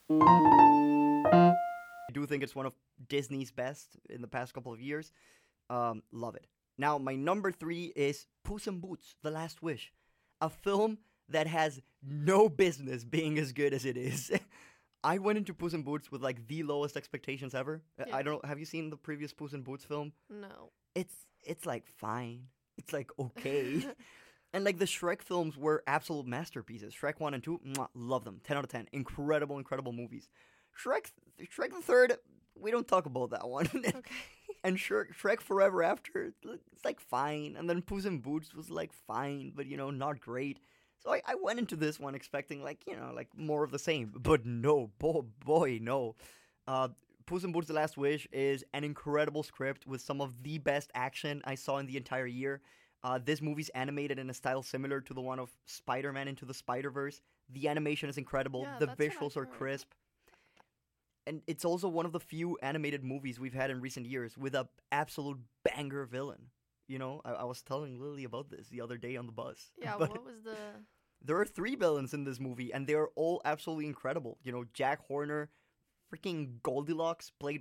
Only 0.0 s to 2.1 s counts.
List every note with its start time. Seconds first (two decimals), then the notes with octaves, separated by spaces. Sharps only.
0.10 D#3
0.21 C6
0.27 F3 A#5
0.39 D#3
0.45 A5
0.51 D3 A#5
0.59 A5
1.25 D#5
1.32 F3 F5